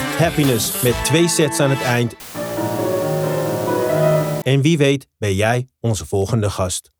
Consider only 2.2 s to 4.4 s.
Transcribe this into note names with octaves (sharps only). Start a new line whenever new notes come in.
A#1 D5
G#2
F#3 C#5
D#3
A#1 C5
G#2
F#3 B4
D#5
D#3 E5
D#5
D2 D5